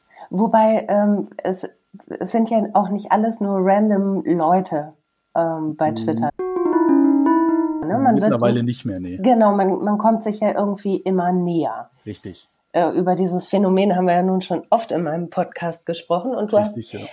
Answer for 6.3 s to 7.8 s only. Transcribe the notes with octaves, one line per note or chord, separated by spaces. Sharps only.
F#4
F4
D#4
E4
C#4
D#4
E4
D#4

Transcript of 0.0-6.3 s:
Wobei ähm, es, es sind ja auch nicht alles nur random Leute ähm, bei Twitter.